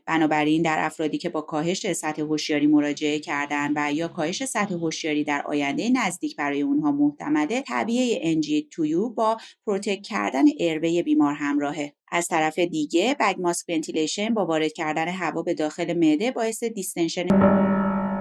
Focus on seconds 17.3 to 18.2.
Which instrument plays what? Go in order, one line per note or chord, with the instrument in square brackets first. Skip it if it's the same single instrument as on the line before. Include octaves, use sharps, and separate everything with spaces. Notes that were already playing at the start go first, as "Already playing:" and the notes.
Already playing: [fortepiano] G#1 F#3 [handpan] G3
[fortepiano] G#1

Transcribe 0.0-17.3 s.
بنابراین در افرادی که با کاهش سطح هوشیاری مراجعه کردن و یا کاهش سطح هوشیاری در آینده نزدیک برای اونها محتمله طبیعه انجی تویو با protect کردن airway بیمار همراهه از طرف دیگه bag mask ventilation با وارد کردن هوا به داخل معده باعث distension